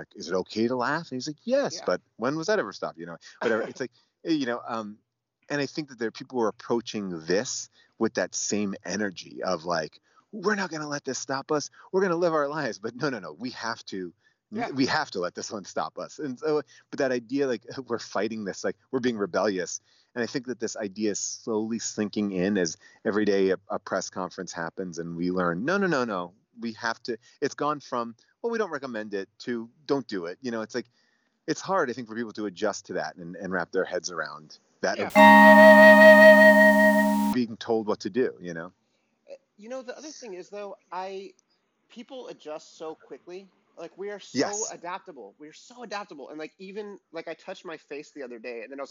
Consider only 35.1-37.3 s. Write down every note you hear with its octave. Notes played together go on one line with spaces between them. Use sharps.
G#3 C#4 D#5 A#5